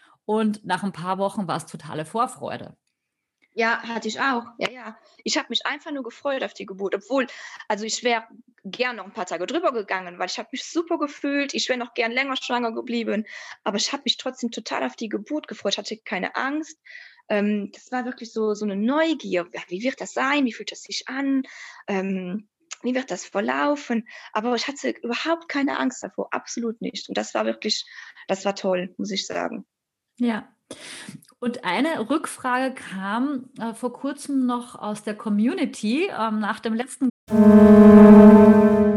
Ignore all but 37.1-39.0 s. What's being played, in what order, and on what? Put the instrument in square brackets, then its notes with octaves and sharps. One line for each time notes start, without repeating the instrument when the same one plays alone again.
[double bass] G#3 A3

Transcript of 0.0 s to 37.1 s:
und nach ein paar Wochen war es totale Vorfreude. Ja, hatte ich auch. Ja, ja. Ich habe mich einfach nur gefreut auf die Geburt. Obwohl, also ich wäre gern noch ein paar Tage drüber gegangen, weil ich habe mich super gefühlt. Ich wäre noch gern länger schwanger geblieben. Aber ich habe mich trotzdem total auf die Geburt gefreut. Ich hatte keine Angst. Ähm, das war wirklich so, so eine Neugier. Wie wird das sein? Wie fühlt das sich an? Ähm, wie wird das verlaufen? Aber ich hatte überhaupt keine Angst davor. Absolut nicht. Und das war wirklich, das war toll, muss ich sagen. Ja. Und eine Rückfrage kam äh, vor kurzem noch aus der Community ähm, nach dem letzten